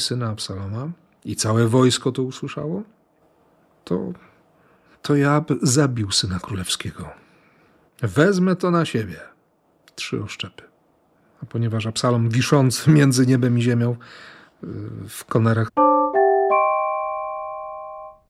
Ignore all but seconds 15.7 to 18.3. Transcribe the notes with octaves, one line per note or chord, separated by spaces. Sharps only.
D4 C5 C#5 A5 D6
G4 E5 F#5 G5 A6
D#5 G5 C6 C#6 D7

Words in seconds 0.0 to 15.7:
syna Absaloma, i całe wojsko to usłyszało, to, to ja zabił syna królewskiego. Wezmę to na siebie. Trzy oszczepy. A ponieważ Absalom wiszący między niebem i ziemią w konarach